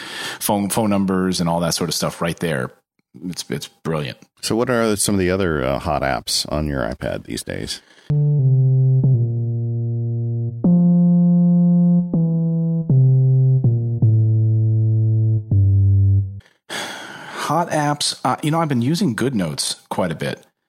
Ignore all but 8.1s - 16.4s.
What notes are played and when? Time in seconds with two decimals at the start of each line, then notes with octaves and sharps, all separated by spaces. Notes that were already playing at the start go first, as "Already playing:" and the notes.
Already playing: D3
8.39 C3
9.04 C3
9.14 A#2
10.64 F3
12.14 E3
12.90 C3
13.64 A#2
14.02 A2
15.51 G2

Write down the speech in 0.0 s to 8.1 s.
phone phone numbers and all that sort of stuff right there. It's it's brilliant. So, what are some of the other uh, hot apps on your iPad these days?